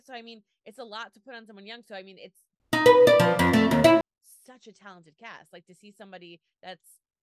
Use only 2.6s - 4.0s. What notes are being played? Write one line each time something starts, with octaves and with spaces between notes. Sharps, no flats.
D#4
B4
D5
F3
F2
A3
D#2
E4